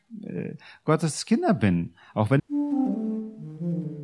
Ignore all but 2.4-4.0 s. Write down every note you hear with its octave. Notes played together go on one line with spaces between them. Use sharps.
D4
C4
G3
A3
D#3
F3
D#3
D3